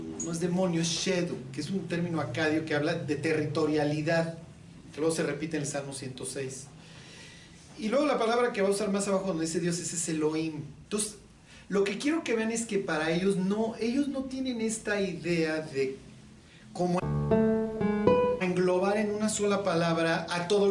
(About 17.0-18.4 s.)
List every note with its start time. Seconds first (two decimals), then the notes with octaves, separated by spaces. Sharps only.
17.02 D2
17.31 A3
17.81 G#3
18.07 B4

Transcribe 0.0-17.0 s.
no es demonio, es shedu, que es un término acadio que habla de territorialidad, que luego se repite en el Salmo 106. Y luego la palabra que va a usar más abajo donde dice Dios es Elohim. Entonces, lo que quiero que vean es que para ellos no, ellos no tienen esta idea de como